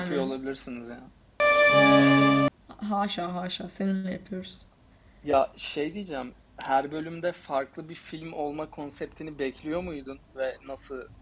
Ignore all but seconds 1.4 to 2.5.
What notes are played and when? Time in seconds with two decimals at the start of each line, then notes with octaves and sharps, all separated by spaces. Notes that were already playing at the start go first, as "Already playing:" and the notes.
Already playing: D5
1.70 C#3 G#3
2.02 D5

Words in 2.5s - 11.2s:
Haşa haşa seninle yapıyoruz. Ya şey diyeceğim. Her bölümde farklı bir film olma konseptini bekliyor muydun ve nasıl buldun?